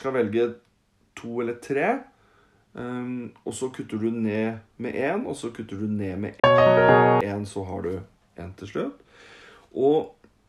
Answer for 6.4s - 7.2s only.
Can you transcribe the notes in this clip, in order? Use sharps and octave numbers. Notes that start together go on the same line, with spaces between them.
B2 C#5
D#5
F#3
A#4
B2 G#4